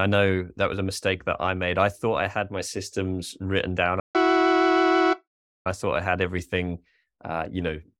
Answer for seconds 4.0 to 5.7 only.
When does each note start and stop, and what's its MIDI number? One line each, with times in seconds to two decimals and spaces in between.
4.15 5.13 64
4.15 5.13 66